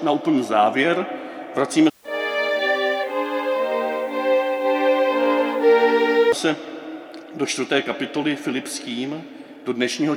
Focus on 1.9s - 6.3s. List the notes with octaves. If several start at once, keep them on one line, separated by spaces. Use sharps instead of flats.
A#3 D#4 G#4 D5
C4 G4
D4 G#4 C5
A#3 D#4 G4
D4 G4 C5
D4 G4 C5
A#3 D4 G#4
A#3 D4 G4 A#4